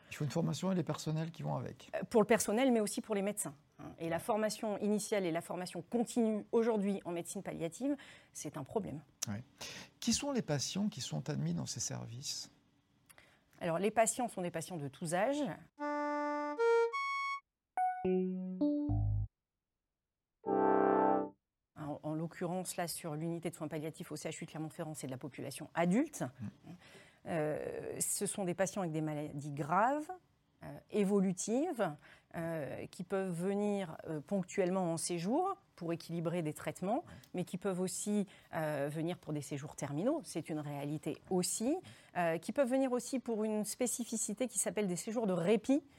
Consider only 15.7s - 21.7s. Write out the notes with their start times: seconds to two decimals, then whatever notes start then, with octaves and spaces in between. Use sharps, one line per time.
15.80 D4
16.59 A#4
16.93 C#6
17.77 F#5
18.05 F#3
18.61 D4
18.89 G#1
20.47 C2 G2 D4 G4 A4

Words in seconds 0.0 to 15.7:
Il faut une formation et les personnels qui vont avec. Euh, pour le personnel, mais aussi pour les médecins. Hein. Et la formation initiale et la formation continue aujourd'hui en médecine palliative, c'est un problème. Qui sont les patients qui sont admis dans ces services? Alors, les patients sont des patients de tous âges.